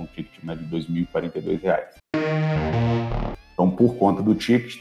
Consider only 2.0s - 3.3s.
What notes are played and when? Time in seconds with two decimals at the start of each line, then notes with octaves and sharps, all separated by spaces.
2.14 D#3
2.56 D#2
2.73 A#2
3.10 D1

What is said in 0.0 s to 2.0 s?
um ticket médio de R$ 2.042.